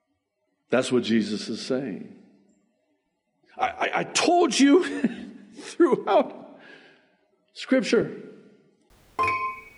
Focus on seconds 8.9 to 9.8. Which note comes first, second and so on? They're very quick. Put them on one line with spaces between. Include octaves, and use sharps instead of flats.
C6 D#7 C#7